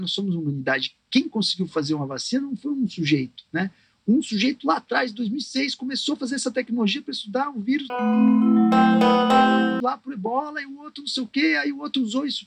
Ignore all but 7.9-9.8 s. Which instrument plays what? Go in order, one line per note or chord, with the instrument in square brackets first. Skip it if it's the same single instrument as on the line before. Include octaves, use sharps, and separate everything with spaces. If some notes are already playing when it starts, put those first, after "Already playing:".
Already playing: [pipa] B3
[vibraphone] A3
C4
A3
E4
F#3
[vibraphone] A3 [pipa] C4
[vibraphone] A3
[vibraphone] A3 [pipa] B3
[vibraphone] A3
[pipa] C4 [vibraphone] G4
[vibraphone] E4
F#3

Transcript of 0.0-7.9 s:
Nós somos uma unidade. Quem conseguiu fazer uma vacina não foi um sujeito, né? Um sujeito lá atrás, em 2006, começou a fazer essa tecnologia para estudar um vírus